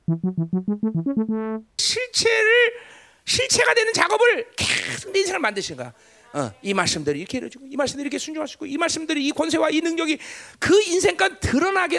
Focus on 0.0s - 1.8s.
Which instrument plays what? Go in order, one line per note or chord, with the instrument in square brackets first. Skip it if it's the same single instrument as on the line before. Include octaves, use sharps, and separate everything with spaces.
[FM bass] E3
F#3
E3
F#3
G#3
A3
E3
C#4
A3
A3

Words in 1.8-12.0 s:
실체를 실체가 되는 작업을 계속 내 인생을 만드시는 거야. 어, 이 말씀들이 이렇게 이루어지고 이 말씀들이 이렇게 순종할 수 있고 이 말씀들이 이 권세와 이 능력이 그 인생과 드러나게